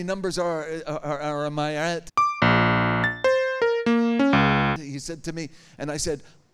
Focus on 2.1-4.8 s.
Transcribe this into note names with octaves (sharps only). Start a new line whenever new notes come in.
D6
A#1
A6
C5
A#4
A#3
C#4
C#2